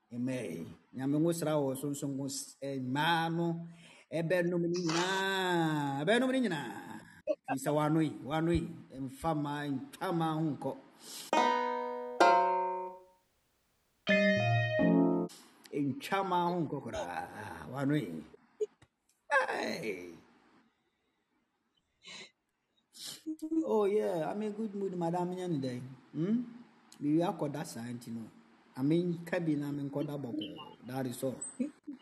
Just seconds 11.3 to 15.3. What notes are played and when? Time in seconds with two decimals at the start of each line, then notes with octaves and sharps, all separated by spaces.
11.33 B3 D#4
12.20 F#3 C5 F5
14.09 G3 D#5 A6 C7
14.36 A#2 F5
14.79 F3 A3 C#4 D#4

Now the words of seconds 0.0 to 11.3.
amen nyame ngo sra wɔ wo so nso ngo s- eh, mmaa no ɛbɛnom no nyinaa ɛbɛnom no nyinaa firi sɛ wano yi wano yi mfa ma ntwa ma ho nkɔ